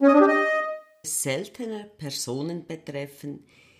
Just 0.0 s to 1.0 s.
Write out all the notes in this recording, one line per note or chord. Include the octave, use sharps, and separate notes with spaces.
C#4
D#5
D4
G4
D#5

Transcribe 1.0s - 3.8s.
seltener Personen betreffen,